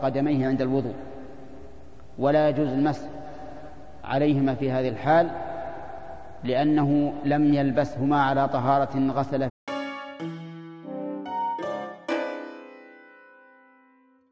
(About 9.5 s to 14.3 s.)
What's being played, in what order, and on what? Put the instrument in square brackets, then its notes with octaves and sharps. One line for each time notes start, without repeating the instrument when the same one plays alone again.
[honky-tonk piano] C#4 C#5 D5
E3
[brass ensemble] G3 C4 D4
[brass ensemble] F2 A#5 [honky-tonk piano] F#5
[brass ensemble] C#2 G#2 [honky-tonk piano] F3 D5
[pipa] F3 G#3 D5 [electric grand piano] C4 B4 [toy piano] D4 E4